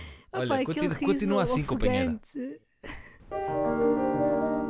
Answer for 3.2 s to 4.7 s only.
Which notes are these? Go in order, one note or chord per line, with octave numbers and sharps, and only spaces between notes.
G4 D#5
D#3
D5
A#3
A#4
D4
G4 C5
D#3 D5
A#3
D#5
D4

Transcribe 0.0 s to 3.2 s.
Olha, Opa, aquele continua, riso continua assim, companheira.